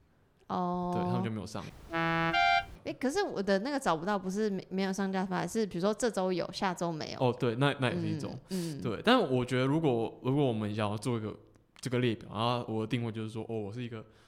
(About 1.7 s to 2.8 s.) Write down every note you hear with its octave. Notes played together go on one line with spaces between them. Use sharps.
E3
F5 G5